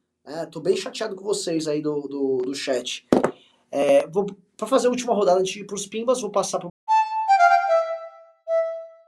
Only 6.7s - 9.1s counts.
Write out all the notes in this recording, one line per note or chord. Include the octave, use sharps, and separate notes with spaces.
A5
G5
F5
G5
E5
E5